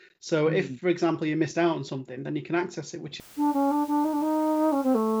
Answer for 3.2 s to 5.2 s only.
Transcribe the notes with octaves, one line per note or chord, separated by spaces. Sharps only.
D4
C#4
D4
D4
D#4
D4
D#4
C#4
C4
A3